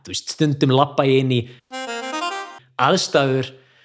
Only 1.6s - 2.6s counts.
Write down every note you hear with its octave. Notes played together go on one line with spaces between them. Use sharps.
C4
A#3
C4
D#4
F4
G4